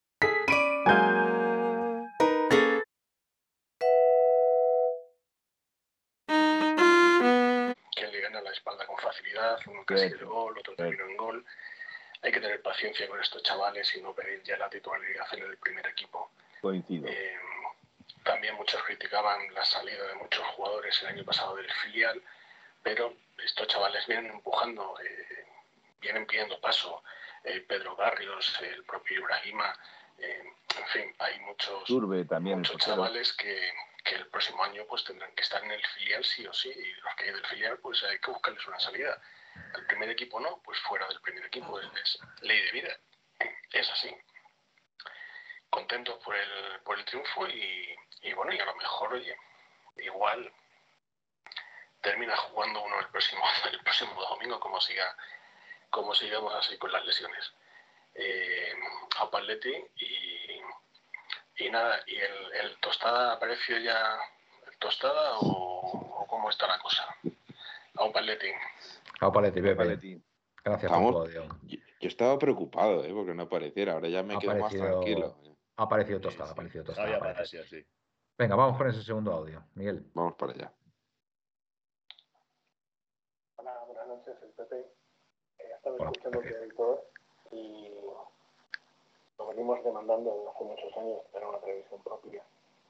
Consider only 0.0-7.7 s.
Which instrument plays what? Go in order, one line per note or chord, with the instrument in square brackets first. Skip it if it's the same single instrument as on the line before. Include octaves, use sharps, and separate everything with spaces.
[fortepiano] G#4 A4 [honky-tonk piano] B6
[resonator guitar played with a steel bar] C#4 D5 [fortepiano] B5 [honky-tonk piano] D7 D#7
[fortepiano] F#3 G#3 F5 [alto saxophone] A#3 [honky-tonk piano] G#5 G6
[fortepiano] D#4 B4 [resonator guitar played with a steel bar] A#4
[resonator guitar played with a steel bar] A#3 C#4 G#4 [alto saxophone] A4 [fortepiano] B4 [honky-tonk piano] A6
[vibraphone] B4 E5 F#5
[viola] D#4
F4
B3